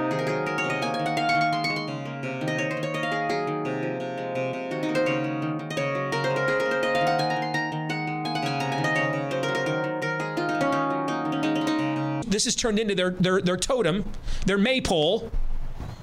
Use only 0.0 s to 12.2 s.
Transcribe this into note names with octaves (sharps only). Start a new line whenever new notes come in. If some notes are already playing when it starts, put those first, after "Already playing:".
Already playing: C3 A#3 D#4
D#3 G#4
A#4
F#3 G#4
G#3 A#4
C#5
C3
D#5
A#3 G#5
G#5
D#3
F#5
D#3 F5
C#6
D#3
C#6
G#3 C6
C#6
G#3
C6
C#3
A#3
C3
D#3
D#5
D#3 C#5
C5
D#3
C#5
A#3 D#5
F5
A#3 G#4
F#3 G#4
D#3
C3
F3
C3
G#3
C3
C3
D#3 F#4
D#4
A#3
C5
C#3 C#5
G#3
D#3
D#3
D#5
C#3 C#5
F#3
C#3 A#4
C5
G#3
A#4
C#3 G#4
A#4
A#3
C5
A#3 D#5
F5
D#3
F#5
D#3 G#5
A#5
D#3
C6
D#3 A#5
D#3
G#3 F#5
G#3
A#3 G#5
F#5
C#3 G#5
C3 A#5
G#5
D#3
D#5
C#3 C#5
C#3
F#3 C5
A#4
F#3
A#4
D#3 A#4
D#3
D#3 A#4
G#3 G#4
D#3 F4
D#4
G#3
C#4
D#3 D#4
F#3
A#3 D#4
D#3
C#4
G#3 D#4
C#4
G#3
D#4
C#3
C#3